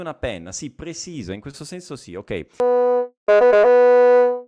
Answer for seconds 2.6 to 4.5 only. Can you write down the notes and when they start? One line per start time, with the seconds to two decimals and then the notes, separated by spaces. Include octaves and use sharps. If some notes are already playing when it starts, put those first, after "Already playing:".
Already playing: B3
3.28 G#3
3.41 B3
3.52 G#3
3.64 B3